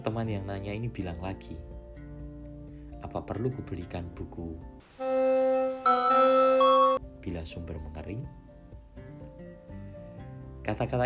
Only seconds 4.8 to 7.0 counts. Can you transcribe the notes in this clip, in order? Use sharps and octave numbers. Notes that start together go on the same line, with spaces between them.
C4
B3 E6
C4
C#6